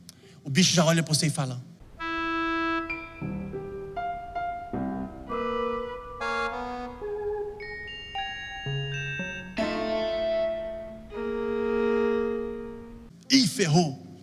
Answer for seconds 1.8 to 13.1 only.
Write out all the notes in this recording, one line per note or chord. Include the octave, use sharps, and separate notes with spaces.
E4
D7
D#1
G4
F5
F5
C2
A#3 A#4 B4 D6 E6
A#3 C#5 F5 G#5
B3
G#4
A#6 C#7
F7
G5 G#6 F7
C#3
G6 E7
F#3
A3 D#4 F4 E5 A5
A#3 G#4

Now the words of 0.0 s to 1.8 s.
o bicho já olha para você e fala: